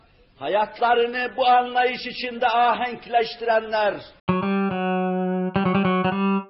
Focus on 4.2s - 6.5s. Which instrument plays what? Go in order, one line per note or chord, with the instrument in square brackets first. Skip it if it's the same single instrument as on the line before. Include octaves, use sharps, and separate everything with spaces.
[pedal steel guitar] F#3
G3
F#3
G3
F#3
G3
F#3
F#3
G3